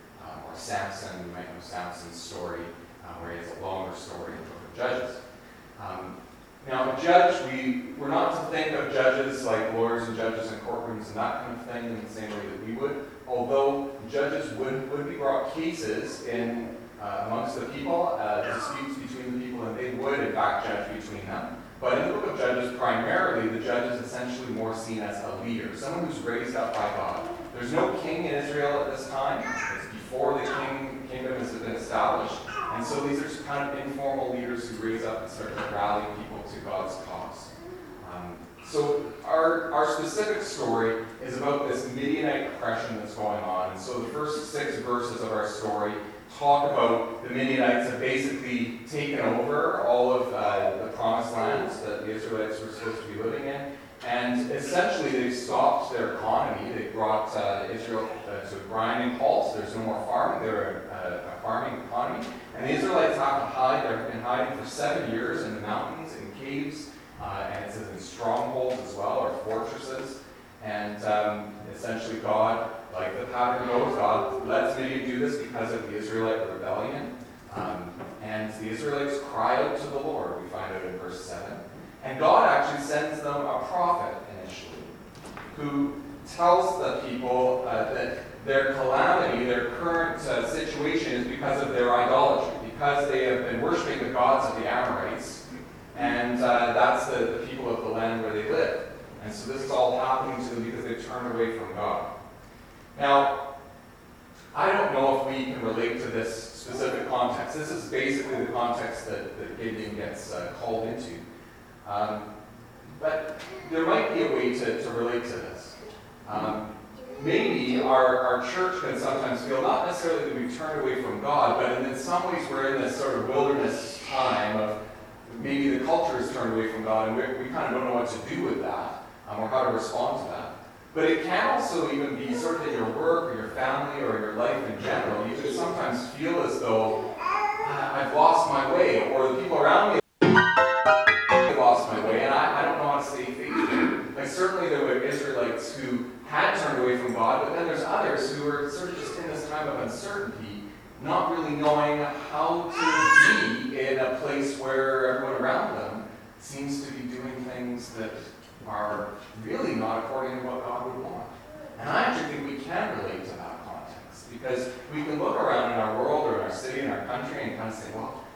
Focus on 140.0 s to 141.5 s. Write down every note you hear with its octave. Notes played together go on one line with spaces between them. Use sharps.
A2 C#3 F3 F#3
A#5 B5 D6 F#6 G6 A#6
C5 E5 A5 E6
D#5 G5 B5 D#6 F6 D#7
D#6 G#6 A#6 B6 D7
B1 C5 G#5 A5 C#6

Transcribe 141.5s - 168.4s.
have lost my way, and I, I don't know how to stay faithful. Like certainly there were Israelites who had turned away from God, but then there's others who are sort of just in this time of uncertainty, not really knowing how to be in a place where everyone around them seems to be doing things that are really not according to what God would want. And I actually think we can relate to that context because we can look around in our world or in our city, in our country, and kind of say, well,